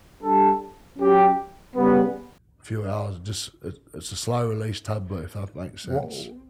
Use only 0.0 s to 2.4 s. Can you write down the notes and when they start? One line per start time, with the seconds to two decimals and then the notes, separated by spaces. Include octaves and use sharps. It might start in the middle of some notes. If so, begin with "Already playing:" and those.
0.22 G3 D4 A4
0.99 F#3 C#4 G4
1.75 C#3 G3 B3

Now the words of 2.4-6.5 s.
few hours. Just it, it's a slow release tablet, if that makes What, sense.